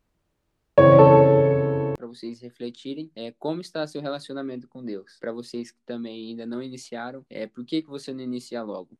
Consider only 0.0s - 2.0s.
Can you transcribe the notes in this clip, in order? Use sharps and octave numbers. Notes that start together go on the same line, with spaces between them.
C#3 E3 C4 C#5
A4